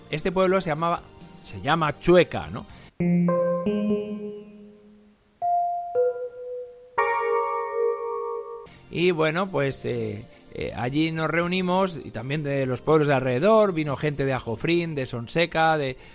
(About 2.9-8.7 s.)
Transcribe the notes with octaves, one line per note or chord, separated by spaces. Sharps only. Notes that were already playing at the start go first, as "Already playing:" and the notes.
F3
C5
G#3
G#3
F5
B4
G#4 A#4 C#5 A#5 C#6 D6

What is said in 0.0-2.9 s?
Este pueblo se llamaba, se llama Chueca, ¿no?